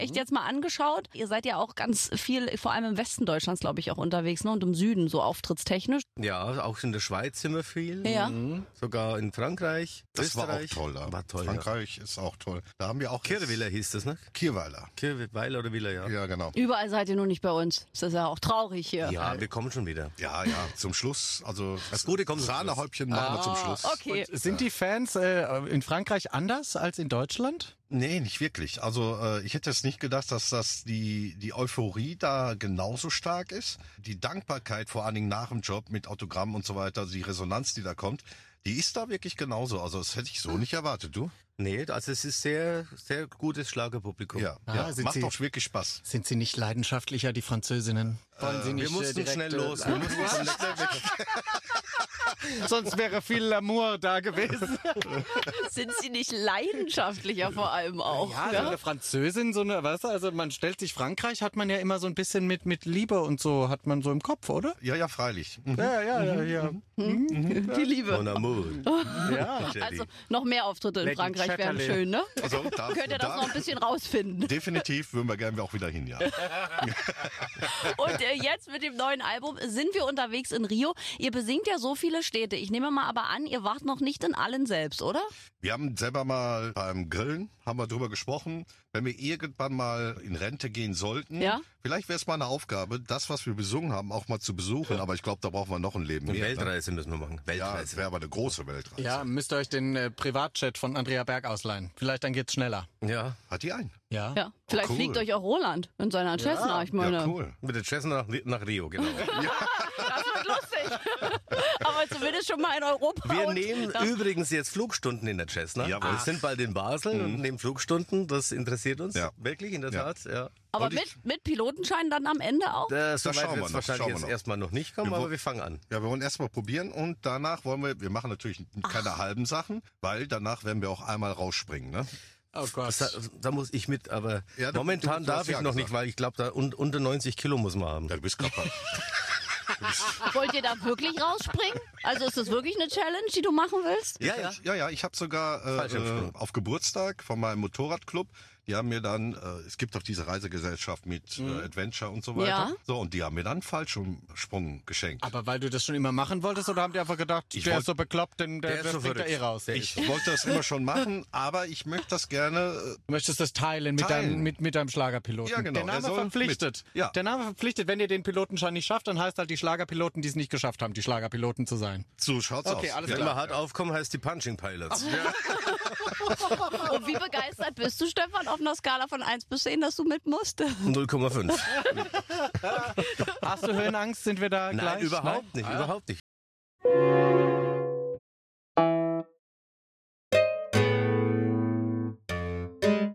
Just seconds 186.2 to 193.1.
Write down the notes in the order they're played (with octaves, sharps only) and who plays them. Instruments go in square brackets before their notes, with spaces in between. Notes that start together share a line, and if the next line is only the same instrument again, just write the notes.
[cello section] C#3 F4 F#4 [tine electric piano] B4
[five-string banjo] E3
[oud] C5 D#5
A2 B3 G#4
F2
G3 G#3